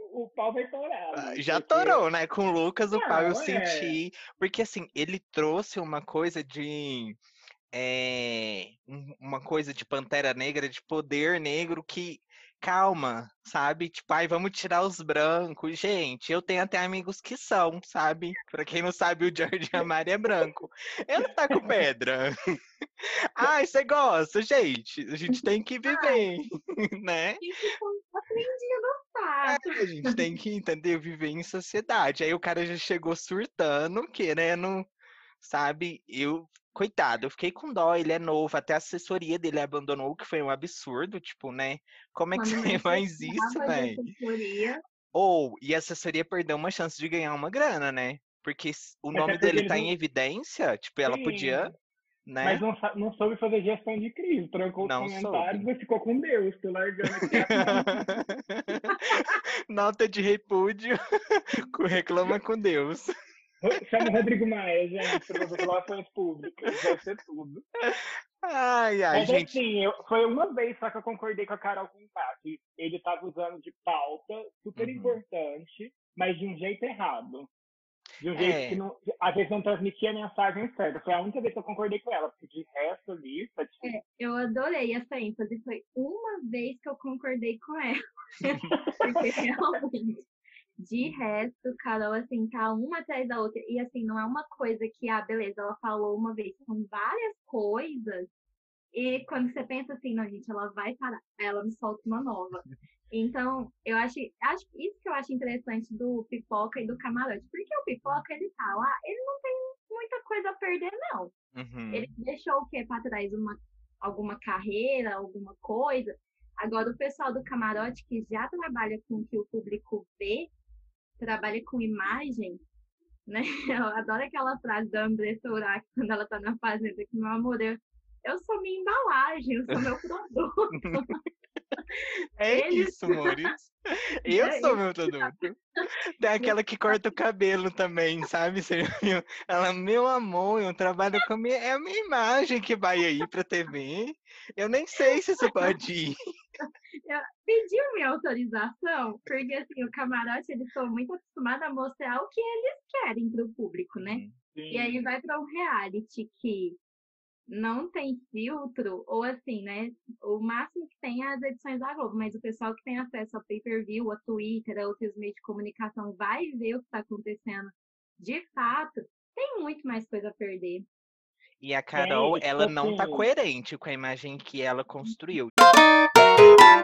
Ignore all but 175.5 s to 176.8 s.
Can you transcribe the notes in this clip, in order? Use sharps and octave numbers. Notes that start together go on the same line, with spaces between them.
C5 F5
D#4 D5
F#3 F#4 A#4 E5
G#3 B4 E5
G3 E4 F4 A5 B5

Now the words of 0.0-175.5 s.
o pau vai torar. Né? Ah, já porque... torou, né? Com o Lucas, o não, pau eu é. senti. Porque assim, ele trouxe uma coisa de. É, uma coisa de Pantera Negra, de poder negro que calma, sabe? Tipo, ai, vamos tirar os brancos. Gente, eu tenho até amigos que são, sabe? Pra quem não sabe, o George Amari é branco. Ele tá com pedra. ai, você gosta, gente. A gente tem que viver, né? Aprendi a gostar. É, a gente tem que entender viver em sociedade. Aí o cara já chegou surtando, querendo sabe? Eu, coitado, eu fiquei com dó, ele é novo, até a assessoria dele abandonou, o que foi um absurdo, tipo, né? Como é que você faz isso, velho? Ou, e a assessoria perdeu uma chance de ganhar uma grana, né? Porque o nome dele tá não... em evidência, tipo, ela Sim. podia. Né? Mas não, não soube fazer gestão de crise, trancou não os comentários soube. e ficou com Deus, tô largando aqui a Nota de repúdio, reclama com Deus. Chama o Rodrigo Maia, gente, relações públicas, vai ser tudo. Ai, ai, Mas gente. assim, eu, foi uma vez só que eu concordei com a Carol com que ele estava usando de pauta super Uhum. importante, mas de um jeito errado. De um jeito É. que não, às vezes não transmitia a mensagem certa. Foi a única vez que eu concordei com ela, porque de resto ali, tá. É, eu adorei essa ênfase. Foi uma vez que eu concordei com ela. Porque realmente, de resto, Carol, assim, tá uma atrás da outra. E assim, não é uma coisa que, ah, beleza, ela falou uma vez. São várias coisas. E quando você pensa assim, não, gente, ela vai parar. Ela me solta uma nova. Então, eu acho, acho isso que eu acho interessante do pipoca e do camarote. Porque o pipoca, ele tá lá, ele não tem muita coisa a perder, não. Uhum. Ele deixou o quê para trás? Uma, alguma carreira, alguma coisa. Agora, o pessoal do camarote que já trabalha com o que o público vê, trabalha com imagem, né? Eu adoro aquela frase da Andressa Urach quando ela tá na fazenda, que, meu amor, eu, eu sou minha embalagem, eu sou meu produto. É Eles- isso, Maurício. Eu É sou isso. meu produto. Tem aquela que corta o cabelo também, sabe? Ela, meu amor, eu trabalho com a minha, é a minha imagem que vai aí pra TV. Eu nem sei se você pode ir. Pediu minha autorização, porque assim, o camarote, eles estão muito acostumados a mostrar o que eles querem pro público, né? Sim. E aí vai para um reality que não tem filtro, ou assim, né? O máximo que tem é as edições da Globo, mas o pessoal que tem acesso ao pay-per-view, a Twitter, a outros meios de comunicação, vai ver o que está acontecendo de fato, tem muito mais coisa a perder. E a Carol, ela não tá assim- coerente com a imagem que ela construiu.